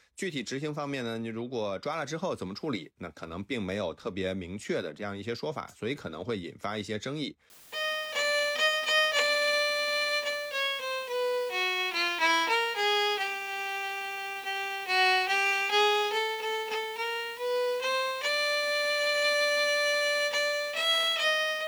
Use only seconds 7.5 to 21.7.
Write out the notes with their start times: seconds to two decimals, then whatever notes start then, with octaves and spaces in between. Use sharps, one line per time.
7.72 D#5
8.13 D5
8.57 D#5
8.85 D#5
9.13 D5
10.24 D5
10.52 C#5
10.80 C5
11.09 B4
11.51 F#4
11.92 F4
12.20 E4
12.48 A#4
12.76 G#4
13.18 G4
14.45 G4
14.87 F#4
15.28 G4
15.70 G#4
16.12 A4
16.41 A4
16.69 A4
16.97 A#4
17.38 B4
17.81 C5
18.22 D5
20.32 D5
20.74 E5
21.17 D#5